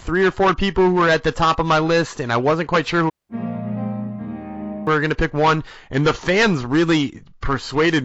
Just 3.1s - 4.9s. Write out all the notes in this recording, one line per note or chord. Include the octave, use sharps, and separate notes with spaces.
A#2 F3 G#3 A#3
C4
D#2 D#3 G#3 A#3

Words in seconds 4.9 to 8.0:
we were going to pick one. And the fans really persuaded